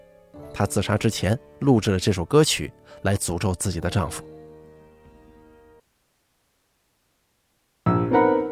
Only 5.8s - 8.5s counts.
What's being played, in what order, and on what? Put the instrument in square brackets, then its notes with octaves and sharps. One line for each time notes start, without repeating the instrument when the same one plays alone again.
[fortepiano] A#1 E6
B3 C4 D#4 A#4 F#5 B5